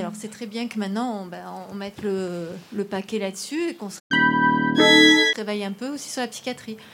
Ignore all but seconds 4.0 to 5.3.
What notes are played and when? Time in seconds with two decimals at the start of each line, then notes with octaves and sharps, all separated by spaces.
4.11 D#1 B5 G6
4.78 D#4 A4 G#6 B6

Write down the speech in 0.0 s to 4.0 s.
Alors c'est très bien que maintenant on, ben, mette le, paquet là-dessus et qu'on se